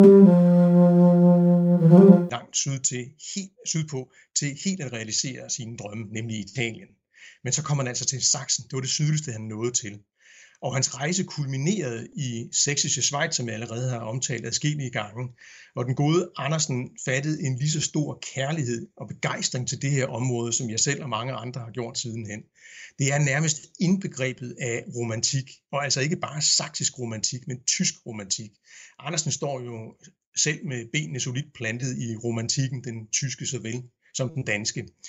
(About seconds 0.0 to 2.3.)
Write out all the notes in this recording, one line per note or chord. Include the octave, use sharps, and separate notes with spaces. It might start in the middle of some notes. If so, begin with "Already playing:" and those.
Already playing: G3
F3
E3
F3
G3
F3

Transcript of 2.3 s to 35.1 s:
langt syd til, helt, sydpå til helt at realisere sine drømme, nemlig Italien. Men så kom han altså til Sachsen. Det var det sydligste, han nåede til og hans rejse kulminerede i Sächsische Schweiz, som jeg allerede har omtalt adskillige gange, og den gode Andersen fattede en lige så stor kærlighed og begejstring til det her område, som jeg selv og mange andre har gjort sidenhen. Det er nærmest indbegrebet af romantik, og altså ikke bare saksisk romantik, men tysk romantik. Andersen står jo selv med benene solidt plantet i romantikken, den tyske såvel som den danske.